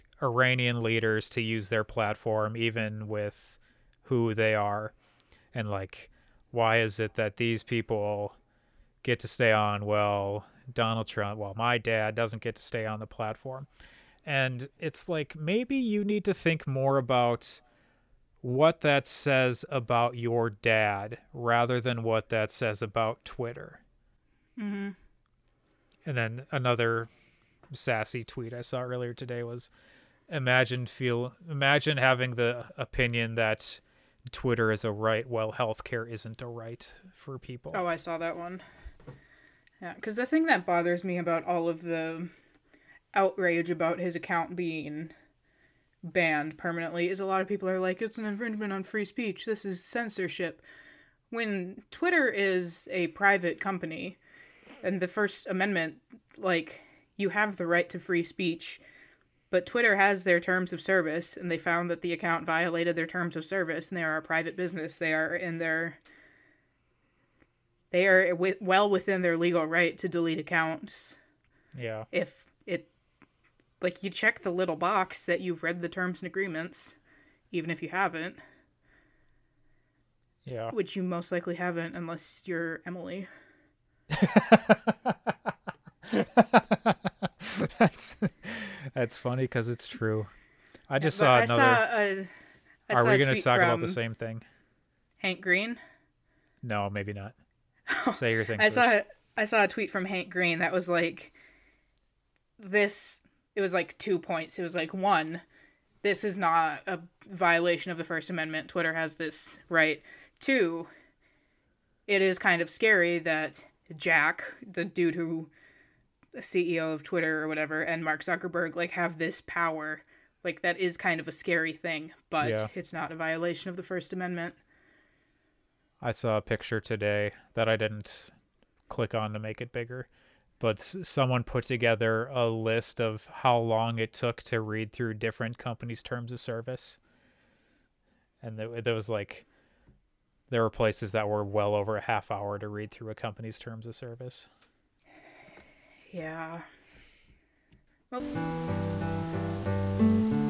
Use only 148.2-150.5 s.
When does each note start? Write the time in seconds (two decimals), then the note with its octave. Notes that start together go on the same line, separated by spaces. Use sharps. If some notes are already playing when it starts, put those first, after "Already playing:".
Already playing: B3 D4
148.35 E3
148.68 G2
149.00 E3
149.33 G2
149.66 G2
149.99 A3
150.31 D3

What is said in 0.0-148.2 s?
Iranian leaders to use their platform even with who they are. And like why is it that these people get to stay on? Well Donald Trump well my dad doesn't get to stay on the platform. And it's like maybe you need to think more about what that says about your dad rather than what that says about Twitter. Mm-hmm. And then another sassy tweet I saw earlier today was imagine feel imagine having the opinion that Twitter is a right while healthcare isn't a right for people. Oh, I saw that one. Yeah, because the thing that bothers me about all of the outrage about his account being banned permanently is a lot of people are like it's an infringement on free speech this is censorship when twitter is a private company and the first amendment like you have the right to free speech But Twitter has their terms of service, and they found that the account violated their terms of service, and they are a private business. They are in their they are well within their legal right to delete accounts Yeah. if like you check the little box that you've read the terms and agreements even if you haven't Yeah. which you most likely haven't unless you're Emily that's that's funny because it's true. I just But saw I another. saw a, I Are saw we going to talk about the same thing? Hank Green No, maybe not. Say your thing. I first. saw I saw a tweet from Hank Green that was like this it was like two points. It was like one, this is not a violation of the First Amendment. Twitter has this right. Two, it is kind of scary that Jack, the dude who the CEO of Twitter or whatever, and Mark Zuckerberg like have this power. Like that is kind of a scary thing, but Yeah. it's not a violation of the First Amendment. I saw a picture today that I didn't click on to make it bigger, but s- someone put together a list of how long it took to read through different companies' terms of service. And there, there was like, there were places that were well over a half hour to read through a company's terms of service. Yeah. Well,